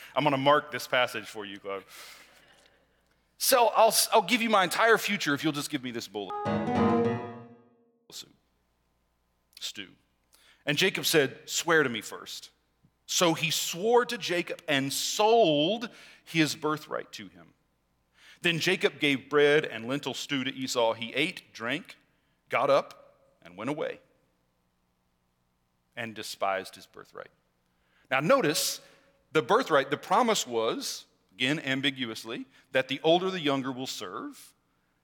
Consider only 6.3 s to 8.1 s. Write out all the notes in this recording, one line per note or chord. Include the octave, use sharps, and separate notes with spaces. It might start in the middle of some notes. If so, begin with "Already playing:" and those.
Already playing: G#4
E2 D#3 G#3
B3
F#2 E3 G#3 A#3
A#3
B2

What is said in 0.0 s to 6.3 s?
I'm going to mark this passage for you, Claude. So I'll, I'll give you my entire future if you'll just give me this bowl